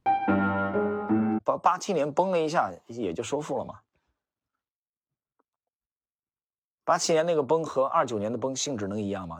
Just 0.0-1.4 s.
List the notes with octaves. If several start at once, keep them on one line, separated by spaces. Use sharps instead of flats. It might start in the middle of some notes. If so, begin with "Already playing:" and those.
G5
G2
G#3
A2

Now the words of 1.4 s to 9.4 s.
八八七年崩了一下，也就收复了嘛。八七年那个崩和二九年的崩性质能一样吗？